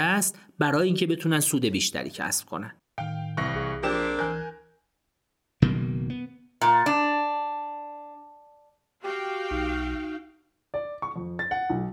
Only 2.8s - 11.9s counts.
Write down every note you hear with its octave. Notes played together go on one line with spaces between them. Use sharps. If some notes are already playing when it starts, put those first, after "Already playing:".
A2 D#3 F5 G5
C2 E3 C#6 F#6 A#6
B1 G#4 F5
F3 A#3 C4 D4 G4 E7
C#2 E3 A#4 G#5 F#6 G6
F#1 B2 D#3 A#3
B3
A#2
D4
F#4 G4 F5 G5
B1 D#4
D5
C#6
F2
A6
F#5
B1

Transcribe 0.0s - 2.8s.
است برای اینکه بتونن سود بیشتری کسب کنن.